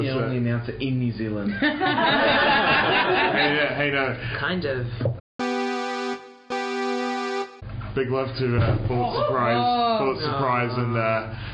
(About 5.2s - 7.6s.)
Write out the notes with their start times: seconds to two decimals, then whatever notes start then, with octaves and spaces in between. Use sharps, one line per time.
5.39 B3 G4
6.50 B3 G4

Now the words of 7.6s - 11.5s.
Big love to uh, Bullet Surprise, Oh. Bullet Surprise, and uh,